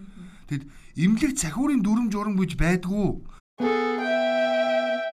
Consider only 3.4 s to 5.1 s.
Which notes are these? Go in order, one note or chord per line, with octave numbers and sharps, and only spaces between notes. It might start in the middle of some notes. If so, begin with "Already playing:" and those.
B3 G#4 A4
E5 G5